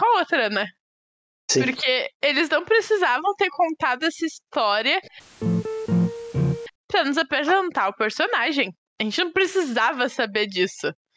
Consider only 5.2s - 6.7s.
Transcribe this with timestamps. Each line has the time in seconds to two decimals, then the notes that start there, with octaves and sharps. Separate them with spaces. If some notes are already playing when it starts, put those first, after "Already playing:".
5.42 A2 F3 A4
5.65 A4
5.88 A2 F3 A#4
6.34 E2 C#3 F3 A#4